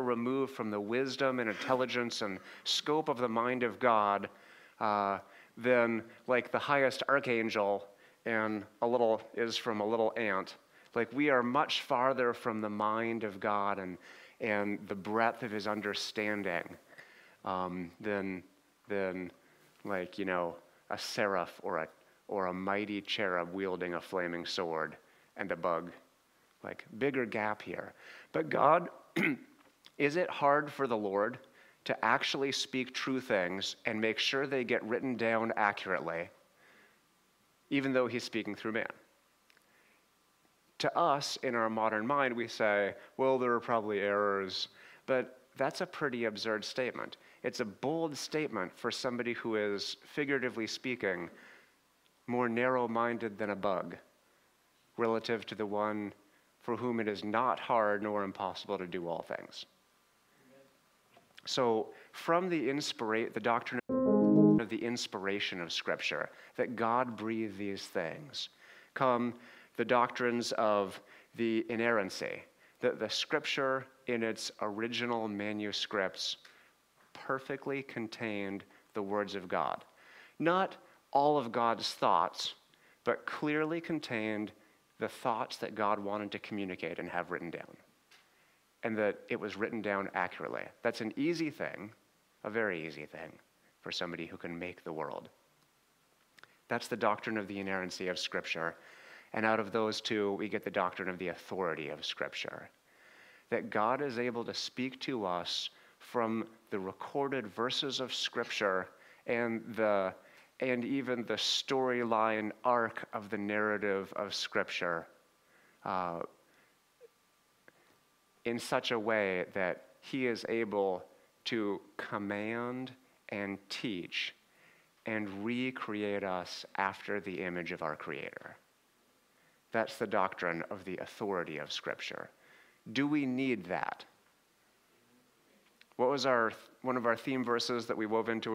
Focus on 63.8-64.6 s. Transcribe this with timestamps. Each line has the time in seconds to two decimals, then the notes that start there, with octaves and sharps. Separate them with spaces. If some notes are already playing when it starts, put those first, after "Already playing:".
63.89 C4
64.06 G#3
64.21 D#3
64.36 G#3